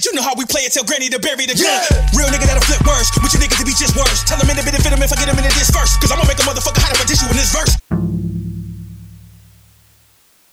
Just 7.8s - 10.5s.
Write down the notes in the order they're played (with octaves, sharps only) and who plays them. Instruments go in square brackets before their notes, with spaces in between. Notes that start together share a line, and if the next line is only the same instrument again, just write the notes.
[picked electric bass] C2 G#2 E3 F3